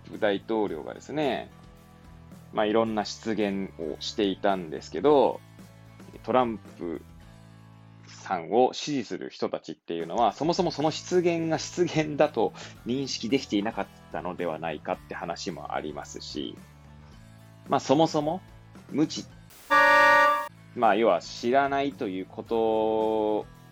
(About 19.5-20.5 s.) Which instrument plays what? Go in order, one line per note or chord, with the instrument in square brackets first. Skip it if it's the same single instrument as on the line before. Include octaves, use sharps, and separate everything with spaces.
[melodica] D4 C#5 A#5 D6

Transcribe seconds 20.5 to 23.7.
まあ要は知らないということ